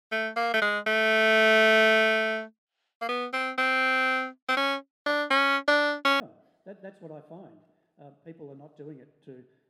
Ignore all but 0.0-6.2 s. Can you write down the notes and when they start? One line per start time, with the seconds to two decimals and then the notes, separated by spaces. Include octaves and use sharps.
0.12 A3
0.36 A#3
0.54 A3
0.61 G#3
0.87 A3
3.01 A#3
3.09 B3
3.33 C4
3.58 C4
4.49 C4
4.57 C#4
5.06 D4
5.31 C#4
5.68 D4
6.05 C#4